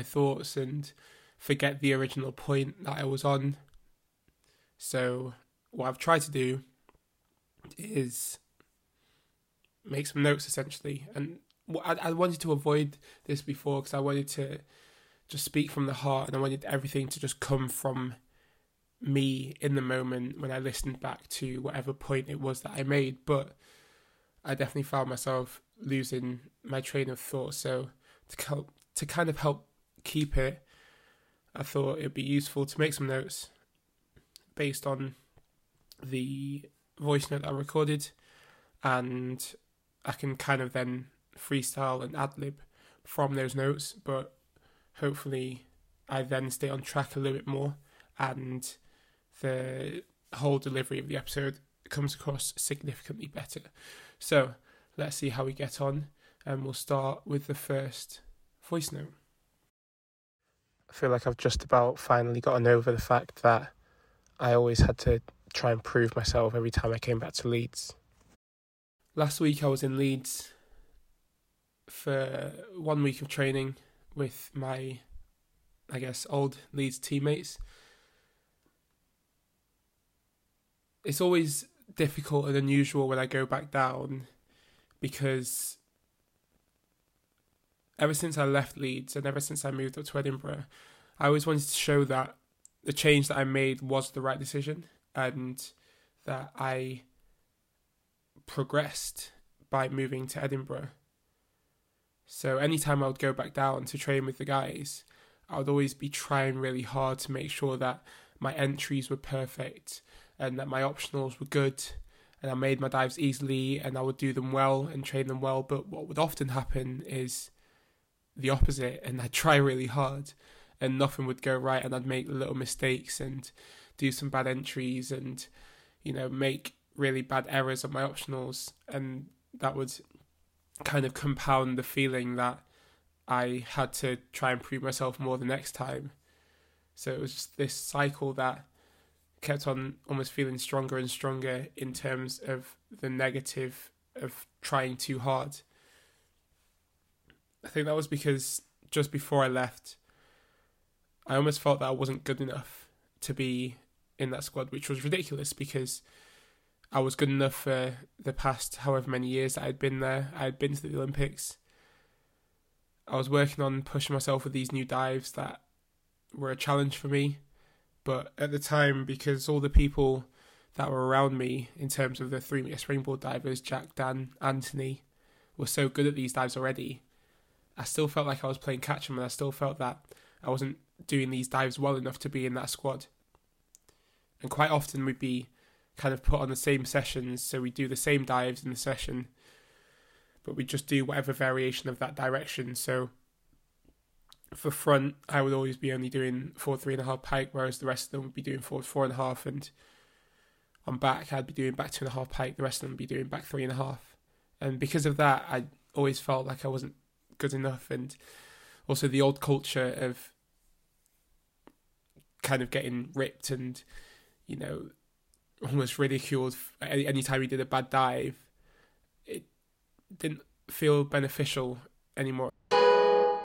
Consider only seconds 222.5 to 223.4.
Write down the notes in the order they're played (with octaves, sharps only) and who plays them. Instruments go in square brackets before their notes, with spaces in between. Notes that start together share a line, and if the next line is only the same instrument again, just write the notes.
[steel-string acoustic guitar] F#2 A2 F#3 G#3 B4 G#5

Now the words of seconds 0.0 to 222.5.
thoughts and forget the original point that I was on. So, what I've tried to do is make some notes essentially. And I, I wanted to avoid this before because I wanted to just speak from the heart, and I wanted everything to just come from me in the moment when I listened back to whatever point it was that I made. But I definitely found myself losing my train of thought. So to help, to kind of help keep it, I thought it'd be useful to make some notes based on the voice note I recorded, and I can kind of then freestyle and ad lib from those notes. But hopefully I then stay on track a little bit more and the whole delivery of the episode comes across significantly better. So let's see how we get on, and we'll start with the first voice note. I feel like I've just about finally gotten over the fact that I always had to try and prove myself every time I came back to Leeds. Last week I was in Leeds for one week of training with my, I guess, old Leeds teammates. It's always difficult and unusual when I go back down because ever since I left Leeds and ever since I moved up to Edinburgh, I always wanted to show that the change that I made was the right decision and that I progressed by moving to Edinburgh. So anytime I would go back down to train with the guys, I would always be trying really hard to make sure that my entries were perfect and that my optionals were good and I made my dives easily and I would do them well and train them well. But what would often happen is the opposite and I'd try really hard and nothing would go right and I'd make little mistakes and do some bad entries and, you know, make really bad errors on my optionals and that would kind of compound the feeling that I had to try and prove myself more the next time. So it was just this cycle that kept on almost feeling stronger and stronger in terms of the negative of trying too hard. I think that was because just before I left, I almost felt that I wasn't good enough to be in that squad, which was ridiculous because I was good enough for the past however many years that I'd been there. I had been to the Olympics. I was working on pushing myself with these new dives that were a challenge for me. But at the time, because all the people that were around me in terms of the three meter springboard divers, Jack, Dan, Anthony, were so good at these dives already, I still felt like I was playing catch 'em and I still felt that I wasn't doing these dives well enough to be in that squad. And quite often we'd be kind of put on the same sessions, so we do the same dives in the session, but we just do whatever variation of that direction. So for front, I would always be only doing four three and a half pike, whereas the rest of them would be doing four four and a half, and on back I'd be doing back two and a half pike. The rest of them would be doing back three and a half, and because of that, I always felt like I wasn't good enough, and also the old culture of kind of getting ripped and you know almost ridiculed any anytime he did a bad dive. It didn't feel beneficial anymore